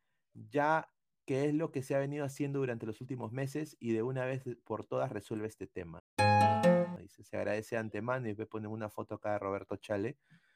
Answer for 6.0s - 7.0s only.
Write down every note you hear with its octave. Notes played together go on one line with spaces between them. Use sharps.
G#2 G#5
A3
F3